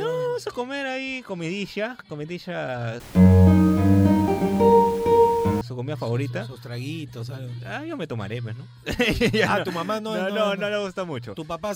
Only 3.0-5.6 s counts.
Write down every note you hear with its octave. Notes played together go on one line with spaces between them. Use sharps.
F#2
D#4
G2
D#4
G4
G3
A#4
A#4
G#2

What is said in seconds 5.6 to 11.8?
su comida favorita. Sus traguitos, algo. Ah, yo me tomaré, pues, ¿no? Ah, tu mamá no- No, no- no, no le gusta mucho. Tu papá